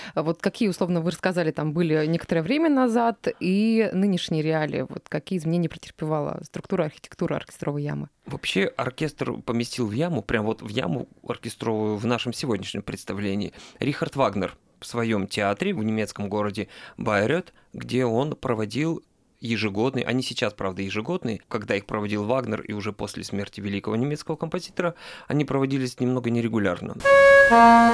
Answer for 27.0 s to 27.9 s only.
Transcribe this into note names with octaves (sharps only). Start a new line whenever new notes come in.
C#5
A#3